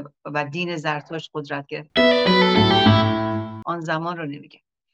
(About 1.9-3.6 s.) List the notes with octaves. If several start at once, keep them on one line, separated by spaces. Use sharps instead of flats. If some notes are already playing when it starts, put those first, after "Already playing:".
B3 E5
D5
F#3 B4
A4
A2 A4
G4
A2 E4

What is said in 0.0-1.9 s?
و دین زرتشت قدرت گرفت.